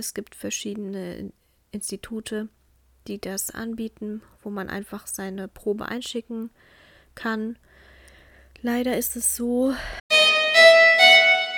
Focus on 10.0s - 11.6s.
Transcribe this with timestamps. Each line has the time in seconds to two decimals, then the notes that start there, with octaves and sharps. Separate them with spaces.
10.11 D#5
10.55 E5
10.99 F#5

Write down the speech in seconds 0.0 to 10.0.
Es gibt verschiedene Institute, die das anbieten, wo man einfach seine Probe einschicken kann. Leider ist es so,